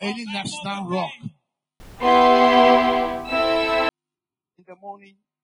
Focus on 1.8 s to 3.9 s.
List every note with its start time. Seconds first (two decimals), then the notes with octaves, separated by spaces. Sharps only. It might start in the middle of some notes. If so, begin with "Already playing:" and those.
2.02 B3 E4 G4 C6
3.28 C4 E4 A4 E6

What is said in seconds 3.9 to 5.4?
In the morning,